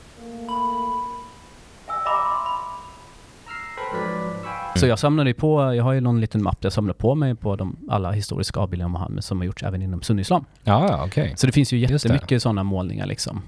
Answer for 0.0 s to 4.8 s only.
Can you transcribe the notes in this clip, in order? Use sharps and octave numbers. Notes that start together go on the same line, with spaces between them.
A3 A#3
B5
E5 G#5 E6
D#5 E5 G#5 A#5 B5 D6
C6
B5
A#5 E6 F6 C7
A4 B4 C5 G5 B5
G#2 F3 F#3 B4 D5 B6
F5 G5 G#5 B5 C#6 E6